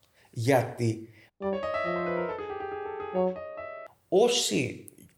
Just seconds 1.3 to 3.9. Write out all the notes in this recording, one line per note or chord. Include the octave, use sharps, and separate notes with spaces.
G3 D5
C#5
D#5
E5
F3 D#5
C5
B4
A#4
A4
G#4
G4
G4
G#4
A4
G#4
F#3 C#5
D#5
E5